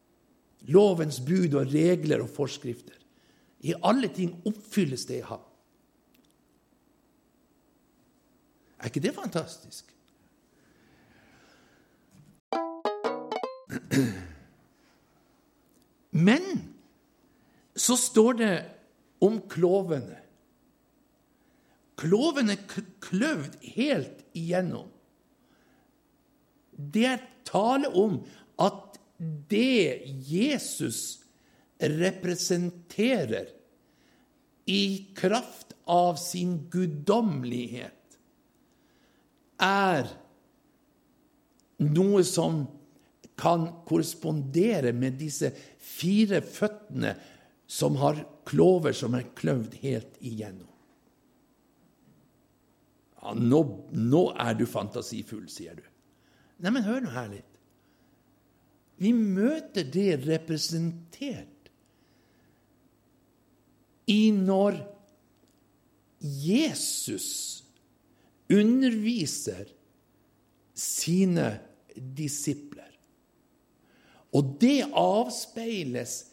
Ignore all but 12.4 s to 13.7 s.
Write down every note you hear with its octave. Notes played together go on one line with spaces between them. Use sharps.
E4 G5
G#4 D#5
D#3 B3 C#5
A4 F#5
C5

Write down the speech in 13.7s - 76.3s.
Men så står det om klovene. Kloven er kløvd helt igjennom. Det er tale om at det Jesus representerer i kraft av sin guddommelighet, er noe som kan korrespondere med disse fire føttene som har klover som er kløvd helt igjennom. Ja, nå, nå er du fantasifull, sier du. Neimen, hør nå her litt. Vi møter det representert i når Jesus underviser sine disipler. Og det avspeiles